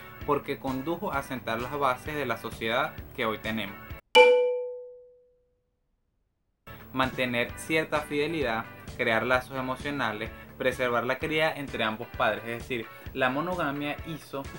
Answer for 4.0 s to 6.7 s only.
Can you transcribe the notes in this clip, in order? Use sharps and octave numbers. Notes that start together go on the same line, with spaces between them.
B4 A5 D7 F#7